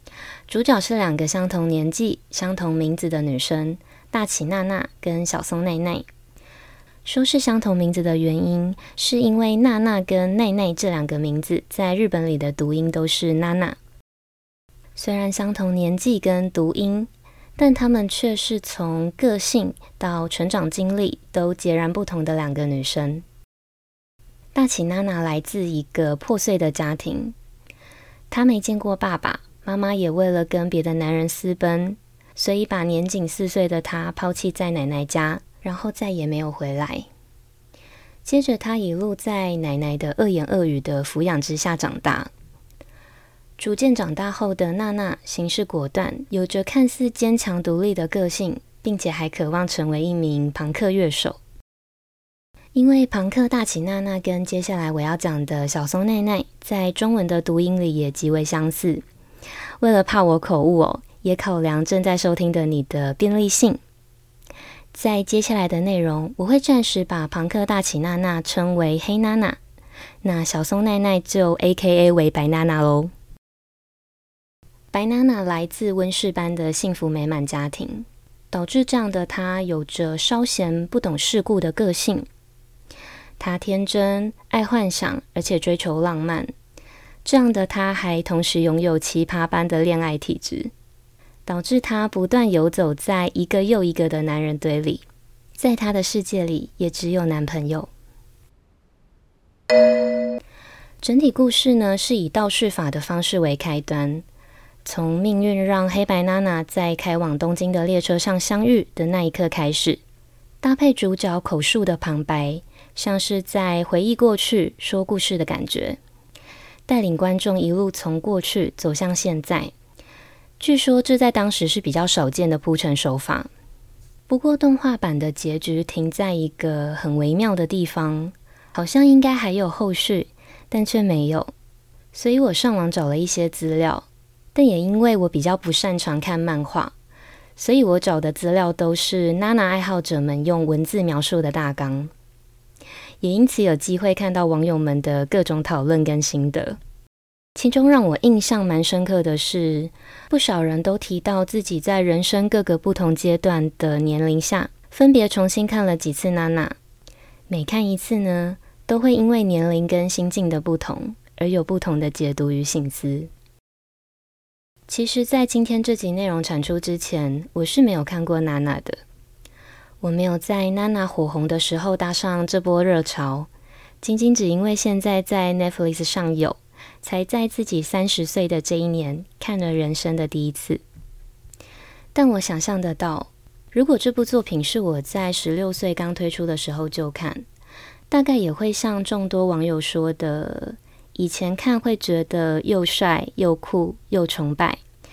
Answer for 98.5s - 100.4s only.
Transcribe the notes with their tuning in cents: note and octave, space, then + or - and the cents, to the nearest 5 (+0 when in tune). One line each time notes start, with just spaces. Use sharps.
A#3 +10 B4 +10 D#5 -15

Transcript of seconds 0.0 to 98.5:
主角是两个相同年纪、相同名字的女生，大崎娜娜跟小松奈奈。说是相同名字的原因，是因为娜娜跟奈奈这两个名字在日本里的读音都是娜娜。虽然相同年纪跟读音，但她们却是从个性到成长经历都截然不同的两个女生。大崎娜娜来自一个破碎的家庭，她没见过爸爸，妈妈也为了跟别的男人私奔，所以把年仅四岁的她抛弃在奶奶家。然后再也没有回来。接着，他一路在奶奶的恶言恶语的抚养之下长大。逐渐长大后的娜娜行事果断，有着看似坚强独立的个性，并且还渴望成为一名朋克乐手。因为朋克大起娜娜跟接下来我要讲的小松奈奈在中文的读音里也极为相似。为了怕我口误哦，也考量正在收听的你的便利性，在接下来的内容，我会暂时把庞克大起娜娜称为黑娜娜，那小松奈奈就 AKA 为白娜娜喽。白娜娜来自温室般的幸福美满家庭，导致这样的她有着稍嫌不懂世故的个性。她天真、爱幻想，而且追求浪漫。这样的她还同时拥有奇葩般的恋爱体质，导致她不断游走在一个又一个的男人堆里。在她的世界里，也只有男朋友。